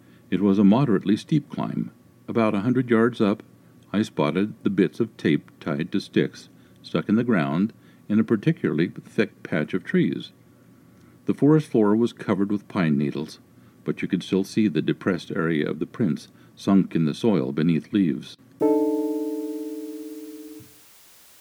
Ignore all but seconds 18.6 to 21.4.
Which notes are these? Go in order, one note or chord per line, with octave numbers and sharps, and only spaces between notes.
D4 D#4 A4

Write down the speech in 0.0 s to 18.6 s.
It was a moderately steep climb, about a hundred yards up, I spotted the bits of tape tied to sticks stuck in the ground in a particularly thick patch of trees. The forest floor was covered with pine needles, but you could still see the depressed area of the prints sunk in the soil beneath leaves.